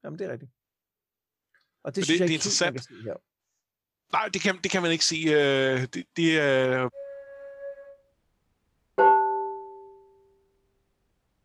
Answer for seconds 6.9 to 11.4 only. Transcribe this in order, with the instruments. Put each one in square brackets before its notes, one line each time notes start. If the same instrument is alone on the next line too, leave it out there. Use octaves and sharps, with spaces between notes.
[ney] C#5
[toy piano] G4 C5 A5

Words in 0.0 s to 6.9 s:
Jamen, det er rigtigt. Og det, det synes jeg det er ikke, interessant. man kan se her. Nej, det kan, det kan man ikke sige. Øh, det, det, er,